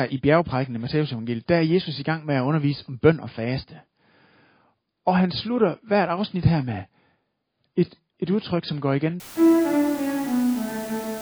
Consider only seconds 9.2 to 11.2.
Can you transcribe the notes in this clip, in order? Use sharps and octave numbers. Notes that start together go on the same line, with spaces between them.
E4
D4
C#4
B3
A3
A3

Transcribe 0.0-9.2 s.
i bjergprædiken i Matteus evangeliet, der er Jesus i gang med at undervise om bøn og faste. Og han slutter hvert afsnit her med et, et udtryk, som går igen,